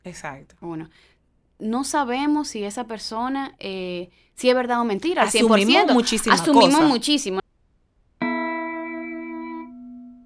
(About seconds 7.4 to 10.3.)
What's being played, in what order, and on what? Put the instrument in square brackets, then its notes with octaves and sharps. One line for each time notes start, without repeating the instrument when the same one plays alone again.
[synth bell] B3 [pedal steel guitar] E4